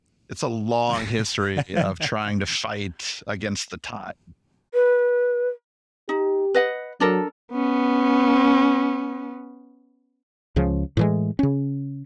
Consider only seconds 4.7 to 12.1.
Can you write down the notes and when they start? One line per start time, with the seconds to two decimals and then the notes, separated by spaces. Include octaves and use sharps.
4.74 B4
6.09 D#4 G4
6.54 B4 D#5 F#5
7.00 F#3 D4 A4 A#4
7.52 B3 C#4
10.56 C#2 C#3 F3
10.97 A2 E3 G#3
11.39 C#3 C#4